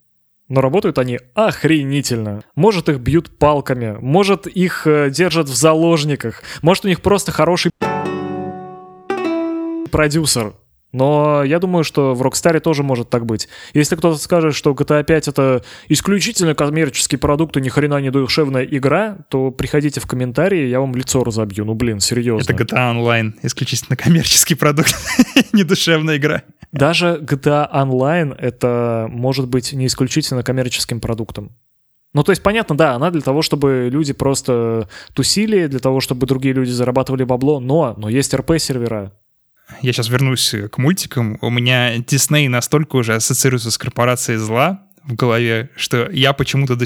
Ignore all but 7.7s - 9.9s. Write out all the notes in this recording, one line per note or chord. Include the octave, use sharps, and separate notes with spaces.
G2 D3 F#3 A4
F#4
G4
F#4
E4